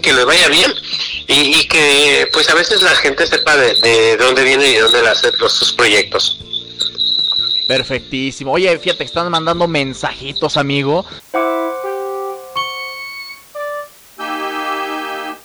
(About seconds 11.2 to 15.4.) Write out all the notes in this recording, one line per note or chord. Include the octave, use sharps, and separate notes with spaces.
E4 C5 F#5 D6
G4
C#6 C#7 G7
D5
A#3 D#4 G4 G#5 E6 G6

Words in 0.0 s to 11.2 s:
que les vaya bien y, y que pues a veces la gente sepa de, de dónde viene y de dónde hacer los, sus proyectos. Perfectísimo. Oye, fíjate, están mandando mensajitos, amigo.